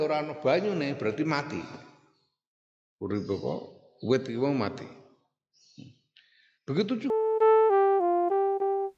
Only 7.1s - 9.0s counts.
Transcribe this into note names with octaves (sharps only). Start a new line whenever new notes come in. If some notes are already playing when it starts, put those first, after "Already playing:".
Already playing: A4
A4
G4
F4
G4
G4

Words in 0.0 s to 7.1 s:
ora ana banyune berarti mati. Urip kok uwit iku mati. Begitu